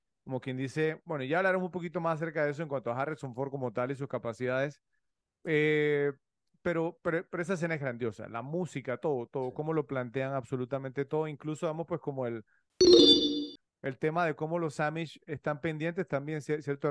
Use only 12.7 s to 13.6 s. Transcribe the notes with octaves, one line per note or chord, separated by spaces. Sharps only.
F#4
F4
A#4
D4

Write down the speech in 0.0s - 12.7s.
como quien dice, bueno, ya hablaremos un poquito más acerca de eso en cuanto a Harrison Ford como tal y sus capacidades, eh, pero, pero, esa escena es grandiosa, la música, todo, todo, cómo lo plantean absolutamente todo, incluso, vamos, pues, como el,